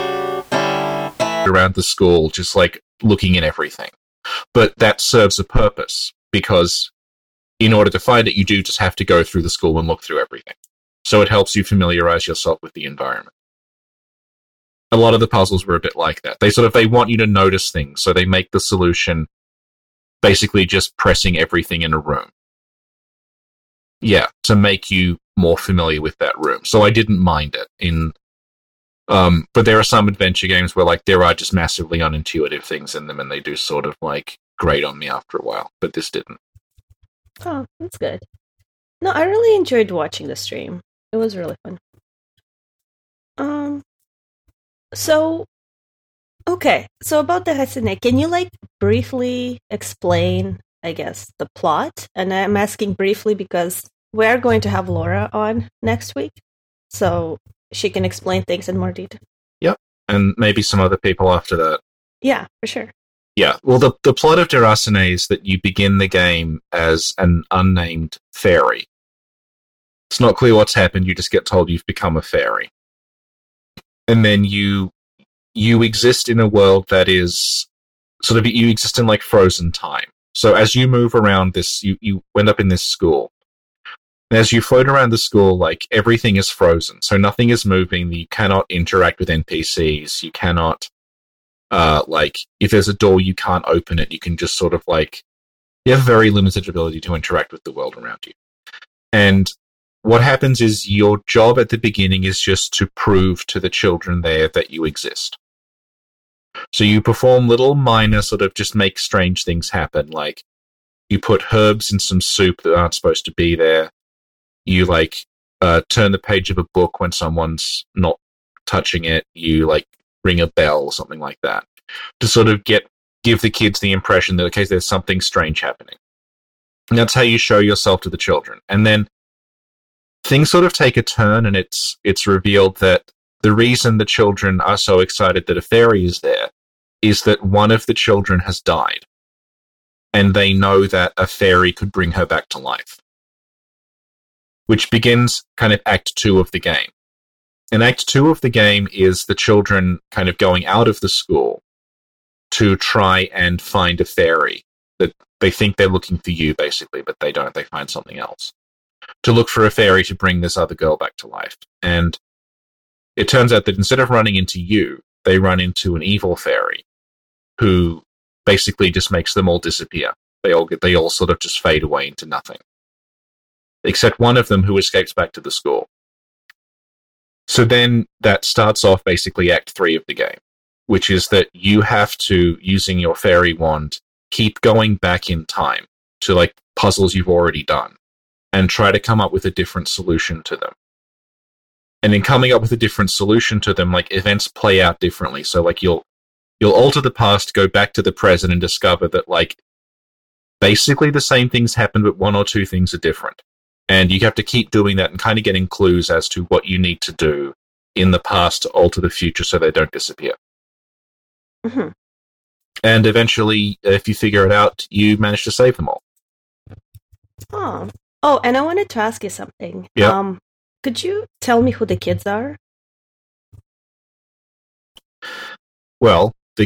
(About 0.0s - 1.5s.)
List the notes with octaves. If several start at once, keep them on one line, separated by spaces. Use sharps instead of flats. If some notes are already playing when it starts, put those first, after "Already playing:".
Already playing: C#3 G3 D4 F#4
G2 D3 G3 C#4 E4
E3 A3 E4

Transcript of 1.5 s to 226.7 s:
around the school, just like looking in everything. But that serves a purpose because in order to find it, you do just have to go through the school and look through everything. So it helps you familiarize yourself with the environment. A lot of the puzzles were a bit like that. They sort of they want you to notice things, so they make the solution basically just pressing everything in a room. Yeah, to make you more familiar with that room. So I didn't mind it in um but there are some adventure games where like there are just massively unintuitive things in them and they do sort of like grate on me after a while, but this didn't. Oh, that's good. No, I really enjoyed watching the stream. It was really fun. Um, so okay, so about Déraciné, can you like briefly explain I guess, the plot. And I'm asking briefly because we're going to have Laura on next week. So she can explain things in more detail. Yep. And maybe some other people after that. Yeah, for sure. Yeah. Well, the, the plot of Déraciné is that you begin the game as an unnamed fairy. It's not clear what's happened. You just get told you've become a fairy. And then you you exist in a world that is sort of you exist in like frozen time. So as you move around this, you, you end up in this school. And as you float around the school, like everything is frozen. So nothing is moving. You cannot interact with NPCs. You cannot, uh, like, if there's a door, you can't open it. You can just sort of like, you have very limited ability to interact with the world around you. And what happens is your job at the beginning is just to prove to the children there that you exist. So you perform little minor sort of just make strange things happen. Like you put herbs in some soup that aren't supposed to be there. You like uh, turn the page of a book when someone's not touching it. You like ring a bell or something like that to sort of get give the kids the impression that okay, there's something strange happening. And that's how you show yourself to the children. And then things sort of take a turn, and it's it's revealed that the reason the children are so excited that a fairy is there is that one of the children has died. And they know that a fairy could bring her back to life. Which begins kind of act two of the game. And act two of the game is the children kind of going out of the school to try and find a fairy that they think they're looking for you basically, but they don't. They find something else to look for a fairy to bring this other girl back to life. And it turns out that instead of running into you, they run into an evil fairy who basically just makes them all disappear. They all get, they all sort of just fade away into nothing. Except one of them who escapes back to the school. So then that starts off basically act three of the game, which is that you have to, using your fairy wand, keep going back in time to like puzzles you've already done and try to come up with a different solution to them and in coming up with a different solution to them, like events play out differently. So like you'll you'll alter the past, go back to the present, and discover that like basically the same things happen, but one or two things are different. And you have to keep doing that and kind of getting clues as to what you need to do in the past to alter the future so they don't disappear. Mm-hmm. And eventually, if you figure it out, you manage to save them all. Oh, oh, and I wanted to ask you something. Yeah. Um, could you tell me who the kids are? Well, the